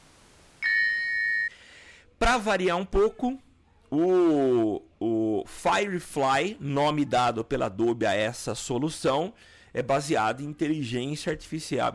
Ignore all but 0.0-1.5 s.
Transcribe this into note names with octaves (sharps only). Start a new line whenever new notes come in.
A6 A#6 C#7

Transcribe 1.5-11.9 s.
Para variar um pouco, o, o Firefly, nome dado pela Adobe a essa solução, é baseado em inteligência artificial.